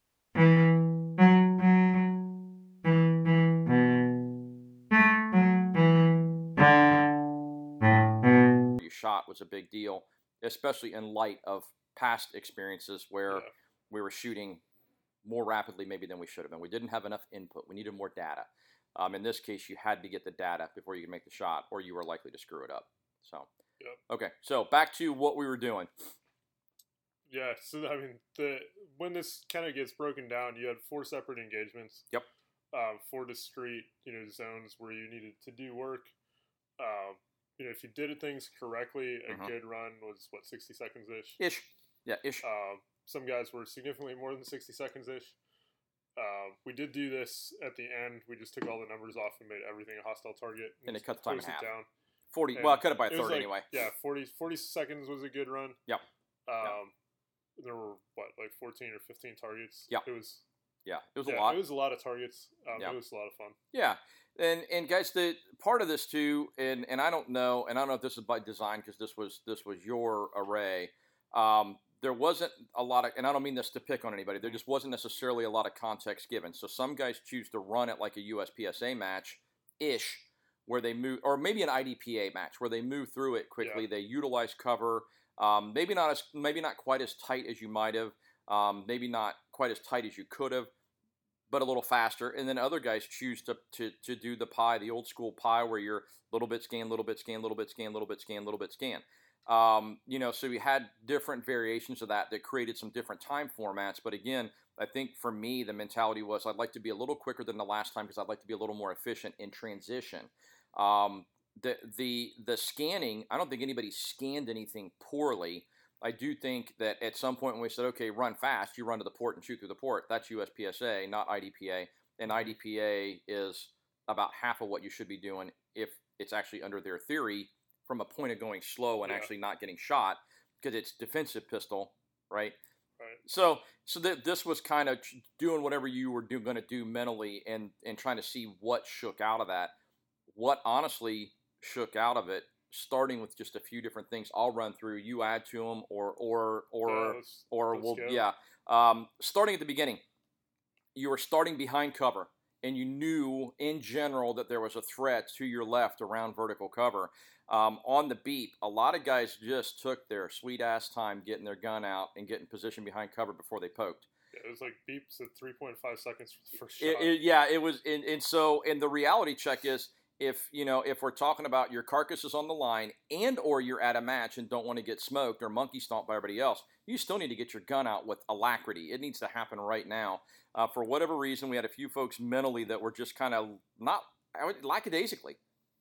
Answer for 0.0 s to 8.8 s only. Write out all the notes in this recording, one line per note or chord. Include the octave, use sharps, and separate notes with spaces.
E3
F#3
F#3
E3
E3
B2
A3
F#3
E3
D3
A2
B2